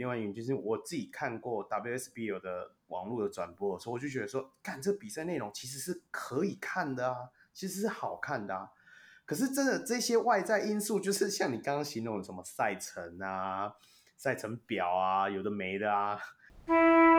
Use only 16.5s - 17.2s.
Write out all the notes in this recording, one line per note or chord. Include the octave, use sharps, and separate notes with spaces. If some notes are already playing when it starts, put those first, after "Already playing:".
E4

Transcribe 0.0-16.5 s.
另外一个原因就是我自己看过 WSBL 的网络的转播的时候，我就觉得说，看这比赛内容其实是可以看的啊，其实是好看的啊。可是真的这些外在因素，就是像你刚刚形容的什么赛程啊、赛程表啊，有的没的啊，